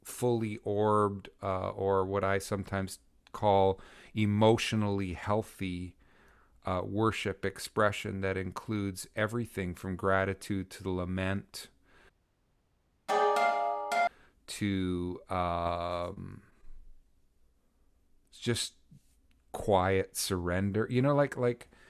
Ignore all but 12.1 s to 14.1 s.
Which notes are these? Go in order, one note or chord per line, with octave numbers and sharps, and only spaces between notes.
D#4 G#4 D5 G5
F5
F5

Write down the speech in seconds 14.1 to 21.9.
to um, just quiet surrender. You know, like like